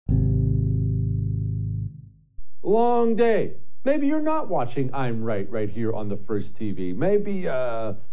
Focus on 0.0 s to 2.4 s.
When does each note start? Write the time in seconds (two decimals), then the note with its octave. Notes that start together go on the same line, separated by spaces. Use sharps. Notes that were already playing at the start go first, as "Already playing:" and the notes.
0.09 G#1 C3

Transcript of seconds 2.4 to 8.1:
long day, maybe you're not watching I'm Right right here on the first TV. Maybe uh,